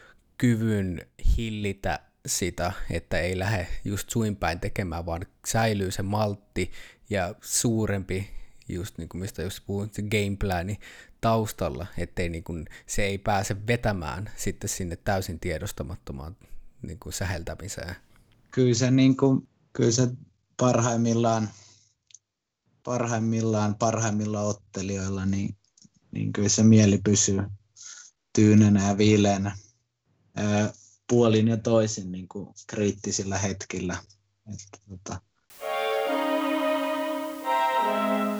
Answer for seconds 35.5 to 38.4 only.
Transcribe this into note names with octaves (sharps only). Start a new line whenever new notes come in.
A4 C#5 D#5 F5 G5
C#4 D#4 D#5 B5
C5 E5 G5 A#5
G#3 C4 E5